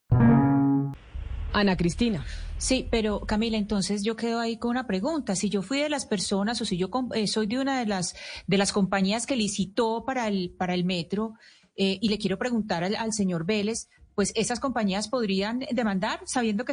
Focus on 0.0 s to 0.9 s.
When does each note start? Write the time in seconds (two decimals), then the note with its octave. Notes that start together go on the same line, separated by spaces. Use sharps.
0.12 B2
0.20 A#3
0.28 C#3